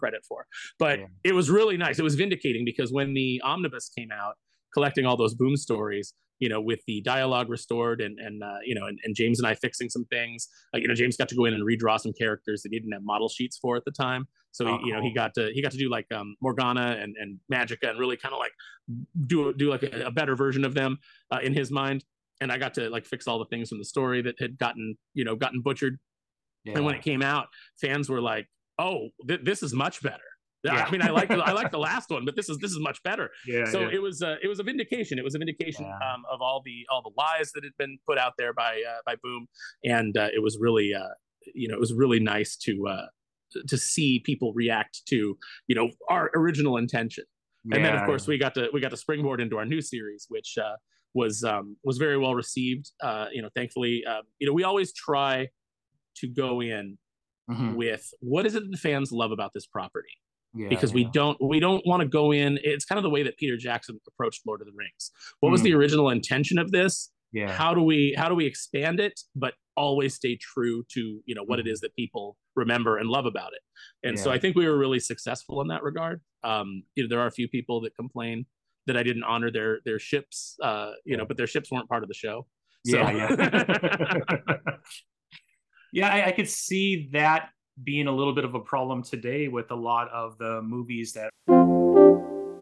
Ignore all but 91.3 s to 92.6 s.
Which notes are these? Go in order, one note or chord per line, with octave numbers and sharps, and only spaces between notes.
F2 F3 C4 F4
D4 G4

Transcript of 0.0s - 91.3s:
credit for. But yeah. it was really nice. It was vindicating because when the omnibus came out, collecting all those boom stories, you know, with the dialogue restored and and uh, you know, and, and, James and I fixing some things. Uh, you know, James got to go in and redraw some characters that he didn't have model sheets for at the time. So he, you know, he got to he got to do like um, Morgana and and Magica and really kind of like do do like a, a better version of them uh, in his mind. And I got to like fix all the things from the story that had gotten you know gotten butchered. Yeah. And when it came out, fans were like, "Oh, th- this is much better." Yeah. I mean, I like I like the last one, but this is this is much better. Yeah. So yeah. it was uh, it was a vindication. It was a vindication yeah. um, of all the all the lies that had been put out there by uh, by Boom, and uh, it was really uh, you know it was really nice to uh, to see people react to you know our original intention. Yeah. And then of course we got to we got to springboard into our new series, which uh, was um, was very well received. Uh, you know, thankfully, um, you know we always try to go in mm-hmm. with what is it that the fans love about this property yeah, because we don't we don't want to go in. It's kind of the way that Peter Jackson approached Lord of the Rings. What mm. was the original intention of this? Yeah. How do we how do we expand it, but always stay true to you know what it is that people remember and love about it? And yeah. so I think we were really successful in that regard. Um, you know, there are a few people that complain that I didn't honor their their ships, uh, you yeah. know, but their ships weren't part of the show. So. Yeah, yeah. yeah, I, I could see that being a little bit of a problem today with a lot of the movies that